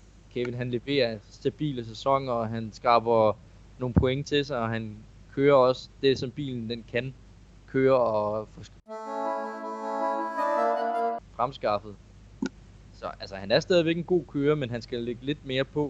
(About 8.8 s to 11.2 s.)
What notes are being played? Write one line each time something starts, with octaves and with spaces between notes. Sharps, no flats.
A3
C#4
E4
A3
A3
C#4
E4
E4
D4 D#5
A#3 E5
A#3 F#5
A#3 F5